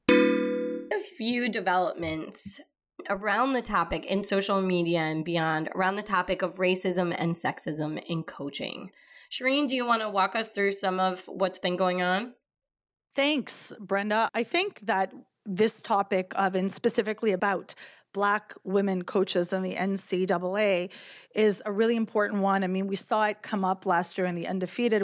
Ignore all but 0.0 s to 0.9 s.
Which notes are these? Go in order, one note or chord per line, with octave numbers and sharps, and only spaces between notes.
G3 A#3 C#4 D#4 F4 B4